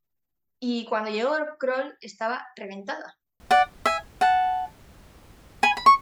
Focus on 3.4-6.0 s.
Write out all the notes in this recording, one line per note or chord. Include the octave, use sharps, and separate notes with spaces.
D5 F#5
E5 G#5
F#5 A5
G#5 B5
B5
C#6